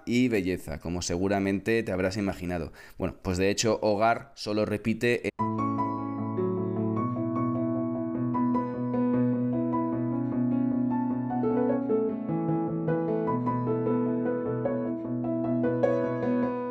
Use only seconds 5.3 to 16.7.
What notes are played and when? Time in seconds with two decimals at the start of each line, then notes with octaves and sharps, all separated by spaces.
5.39 A2 B5
5.58 C#4 C#6
5.78 A2 B5
5.98 C#4
6.18 A2
6.37 F#3
6.57 A2
6.76 A2
6.96 B2 C#6
7.16 E4
7.36 B2 C#6
7.55 E4
7.75 E4
7.95 E4
8.15 B2
8.34 B2 B5
8.54 B3 B5
8.74 B2
8.94 B3
9.13 B2
9.33 B2
9.53 E4
9.72 E4 B5
9.92 B2
10.12 C#4
10.32 B2
10.51 C#4
10.71 B2
10.91 C#4 A5
11.10 B2
11.30 B2 F#5
11.43 A4
11.50 C#4
11.56 B4
11.69 C#4 C#5
11.89 A3 A4
12.09 A3
12.29 E3
12.48 E3
12.68 E3
12.88 E3 B4
13.08 A3
13.27 B2 B5
13.46 B2 B5
13.67 E4 A4
13.86 B3 A4
14.06 E4
14.25 B3 B4
14.45 B2 A4
14.65 B2 C#5
14.85 E4
15.04 B2
15.24 E4 E5
15.44 B2 E5
15.63 B2 B4
15.83 B3 C#5
16.04 B2
16.23 B3
16.43 B3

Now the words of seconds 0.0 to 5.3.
y belleza, como seguramente te habrás imaginado. Bueno, pues de hecho hogar solo repite